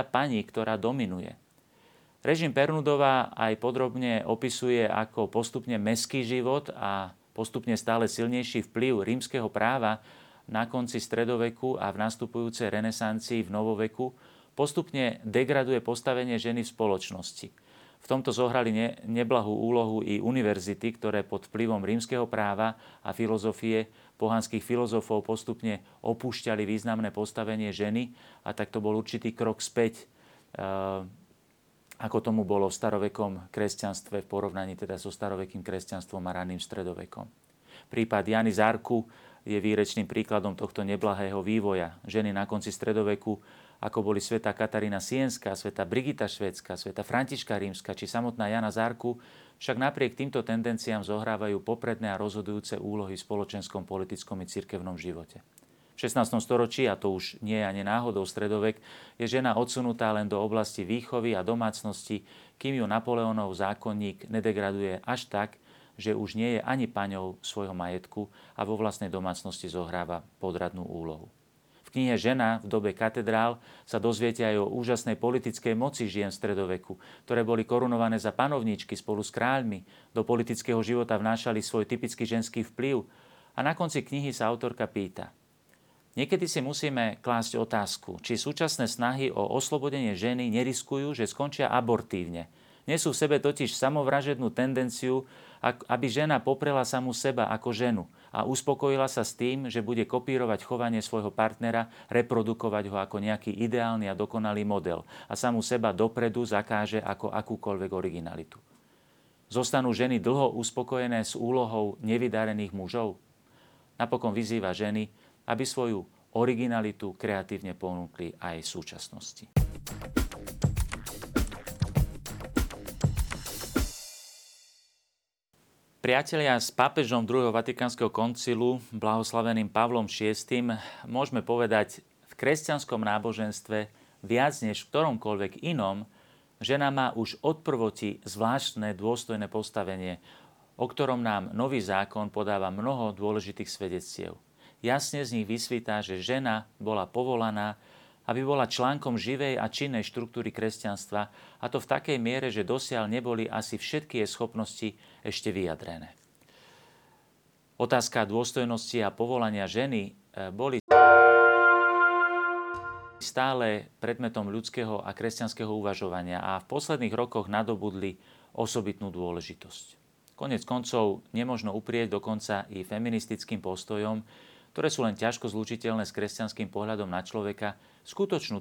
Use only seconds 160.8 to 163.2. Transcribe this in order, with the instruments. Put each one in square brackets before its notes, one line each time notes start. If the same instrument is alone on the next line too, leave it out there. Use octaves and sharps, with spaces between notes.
[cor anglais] F4 [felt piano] A#4 D5 F#5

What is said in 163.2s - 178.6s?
stále predmetom ľudského a kresťanského uvažovania a v posledných rokoch nadobudli osobitnú dôležitosť. Konec koncov nemožno uprieť dokonca i feministickým postojom, ktoré sú len ťažko zlučiteľné s kresťanským pohľadom na človeka, skutočnú